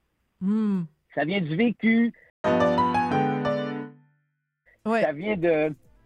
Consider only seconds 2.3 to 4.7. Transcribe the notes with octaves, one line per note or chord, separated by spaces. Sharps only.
G2 F3 B3 D#5
D5
B5
G#5
D3 G#3 B3 G5
D5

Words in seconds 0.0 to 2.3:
Hmm. Ça vient du vécu,